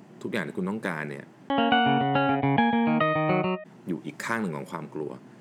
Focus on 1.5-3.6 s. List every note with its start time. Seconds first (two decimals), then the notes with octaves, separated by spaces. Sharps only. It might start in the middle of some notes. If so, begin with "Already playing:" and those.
Already playing: C#4
1.58 A#3
1.72 A#3 F#5
1.86 C#3
2.01 C#3
2.15 C#4
2.29 C#3
2.43 C#3
2.58 A#3 G#5
2.73 A#3
2.87 D#3
3.01 D#3 D#5
3.15 D#3
3.29 F#3
3.44 F#3